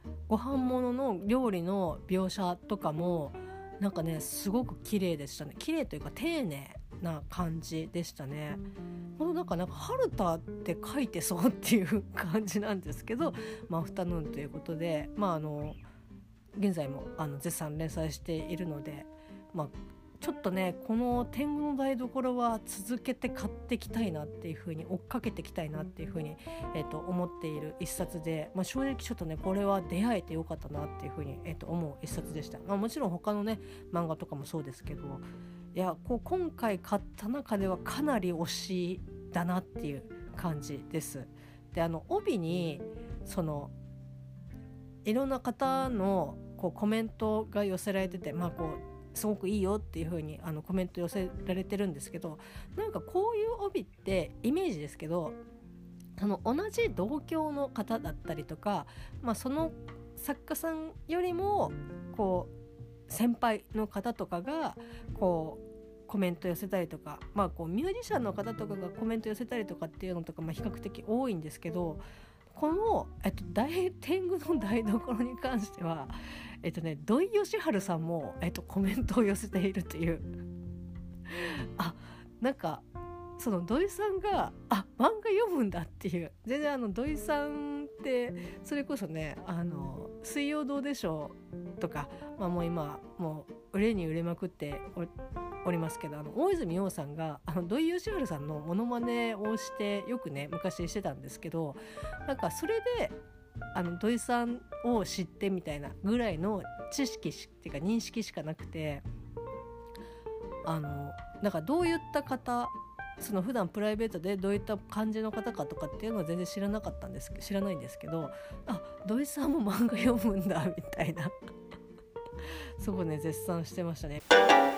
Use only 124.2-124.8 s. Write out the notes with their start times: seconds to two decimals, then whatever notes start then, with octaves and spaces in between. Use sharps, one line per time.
124.31 G3 A#3 B4
124.49 C#3 G4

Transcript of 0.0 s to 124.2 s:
ご飯物の料理の描写とかもなんかねすごく綺麗でしたね綺麗というか丁寧な感じでしたね。このなんかなんか春田って書いてそうっていう感じなんですけど「まあ、アフタヌーン」ということでまああの現在もあの絶賛連載しているので、まあ、ちょっとねこの「天狗の台所」は続けて買ってきたいなっていうふうに追っかけてきたいなっていうふうに、えー、と思っている一冊で、まあ、正直ちょっとねこれは出会えてよかったなっていうふうに、えー、と思う一冊でした、まあ、もちろん他のね漫画とかもそうですけどいやこう今回買った中ではかなり推しだなっていう感じです。であの帯にそのいろんな方のこうコメントが寄せられててまあこうすごくいいよっていう風にあにコメント寄せられてるんですけどなんかこういう帯ってイメージですけどあの同じ同郷の方だったりとか、まあ、その作家さんよりもこう先輩の方とかがこうコメント寄せたりとかまあこうミュージシャンの方とかがコメント寄せたりとかっていうのとか、まあ、比較的多いんですけどこの、えっと、大天狗の台所に関しては、えっとね、土井善晴さんも、えっと、コメントを寄せているという。あなんかその土井さんがあ漫画読むんだっていう。全然あの土井さんってそれこそね「あの水曜どうでしょう」とか、まあ、もう今もう売れに売れまくっておりますけどあの大泉洋さんがあの土井善晴さんのモノマネをしてよくね昔してたんですけどなんかそれであの土井さんを知ってみたいなぐらいの知識っていうか認識しかなくてあのなんかどういった方その普段プライベートでどういった感じの方かとかっていうのは全然知らなかったんですけど知らないんですけどあ土井さんも漫画読むんだみたいな。すごいね絶賛してましたね。